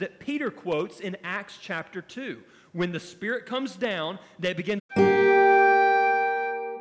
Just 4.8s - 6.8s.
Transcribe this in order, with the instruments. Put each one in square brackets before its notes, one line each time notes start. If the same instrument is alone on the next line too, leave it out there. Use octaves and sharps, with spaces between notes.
[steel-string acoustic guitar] A#3 G4 [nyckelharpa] G5